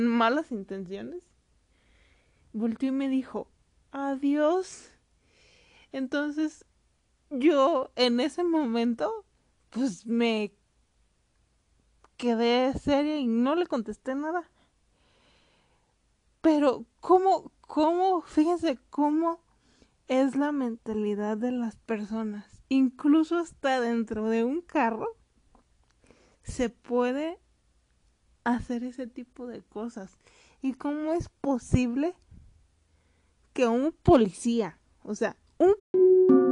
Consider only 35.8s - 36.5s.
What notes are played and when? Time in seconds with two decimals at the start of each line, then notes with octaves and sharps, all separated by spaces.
35.94 F#4
36.29 C4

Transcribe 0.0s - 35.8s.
malas intenciones volteó y me dijo adiós entonces yo en ese momento pues me quedé seria y no le contesté nada pero cómo cómo fíjense cómo es la mentalidad de las personas. Incluso hasta dentro de un carro se puede hacer ese tipo de cosas. ¿Y cómo es posible que un policía, o sea, un